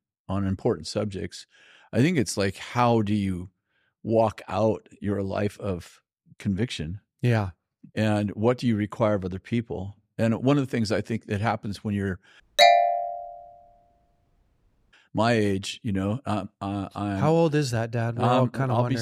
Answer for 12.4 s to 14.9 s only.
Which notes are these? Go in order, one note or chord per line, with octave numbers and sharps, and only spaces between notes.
D5 E5 F5 G5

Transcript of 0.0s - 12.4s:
on important subjects. I think it's like how do you walk out your life of conviction Yeah. and what do you require of other people? And one of the things I think that happens when you're